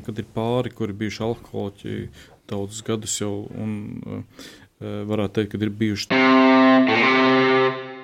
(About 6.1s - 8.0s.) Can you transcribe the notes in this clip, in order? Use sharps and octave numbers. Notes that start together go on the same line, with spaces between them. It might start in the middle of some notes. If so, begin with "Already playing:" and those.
C3
A2
A#2
C3